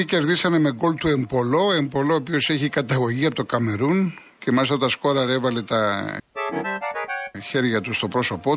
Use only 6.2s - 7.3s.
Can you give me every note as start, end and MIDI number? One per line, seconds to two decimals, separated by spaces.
6.36 6.49 68
6.36 6.49 69
6.36 6.49 73
6.36 6.49 76
6.36 6.49 81
6.36 6.49 86
6.51 6.61 50
6.51 6.61 51
6.51 6.61 54
6.51 6.61 59
6.51 6.61 61
6.51 6.61 64
6.64 6.76 55
6.64 6.76 72
6.64 6.76 76
6.64 6.76 81
6.64 6.76 88
6.64 6.76 91
6.82 6.91 70
6.82 6.91 74
6.82 6.91 77
6.82 6.91 78
6.82 6.91 81
6.95 7.04 68
6.95 7.04 70
6.95 7.04 71
6.95 7.04 73
6.95 7.04 75
7.08 7.26 73
7.08 7.26 78
7.08 7.26 79